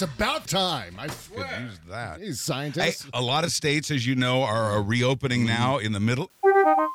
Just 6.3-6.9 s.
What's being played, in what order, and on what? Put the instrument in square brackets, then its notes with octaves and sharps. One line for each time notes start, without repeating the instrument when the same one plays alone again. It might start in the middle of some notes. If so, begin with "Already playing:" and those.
[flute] G4 [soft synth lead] G5
[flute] G4
D#4
[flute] D#4 [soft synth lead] C6